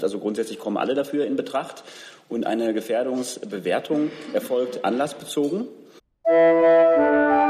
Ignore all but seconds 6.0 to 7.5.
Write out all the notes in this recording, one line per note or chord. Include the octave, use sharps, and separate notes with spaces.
E4 B4 E5
E5
D4 A4
G5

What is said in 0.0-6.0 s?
Also grundsätzlich kommen alle dafür in Betracht. Und eine Gefährdungsbewertung erfolgt anlassbezogen.